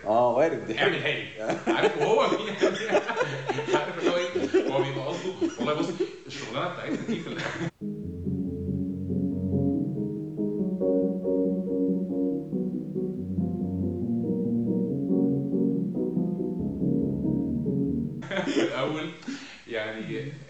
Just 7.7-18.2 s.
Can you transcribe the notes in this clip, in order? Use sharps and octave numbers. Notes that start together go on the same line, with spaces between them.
D#3 G#3
F2
C#3 F#3
F2
C#3 F#3
F#2
C#3 F#3 B3
F#2
C#3 F#3 B3
D#3
G#3 D#4
D#3
G#3 D#4
F#3
C#4 F#4 A#4 C#5
F#3
C#4 F#4 A#4 C#5
F#3
C#4 F4 A#4
F#3
C#4 F4 A#4
D#3
F#3 B3 F#4
D#3
F#3 B3 F#4
F#2
F3 B3 F4
F#2
F3 B3 F4
A#2
F#3 B3 D#4 A#4
A#2
F#3 B3 D#4 A#4
C#3
F#3 A#3 C#4 F#4
C#3
F#3 A#3 C#4 F#4
F3
B3 D#4 F#4
F3
B3 D#4 F#4
C#2
C#3 F3 A#3 D#4
C#2
C#3 F3 A#3 D#4
D#2
C#3 F#3 C#4 G#4
D#2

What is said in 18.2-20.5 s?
في الأول يعني